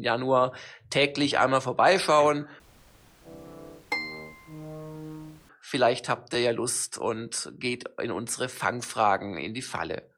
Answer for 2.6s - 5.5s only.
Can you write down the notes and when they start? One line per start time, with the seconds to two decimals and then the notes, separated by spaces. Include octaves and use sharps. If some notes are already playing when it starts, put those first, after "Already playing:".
3.23 C2 D3 E3
3.92 D#2 C6
4.48 D#3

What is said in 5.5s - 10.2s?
Vielleicht habt ihr ja Lust und geht in unsere Fangfragen in die Falle.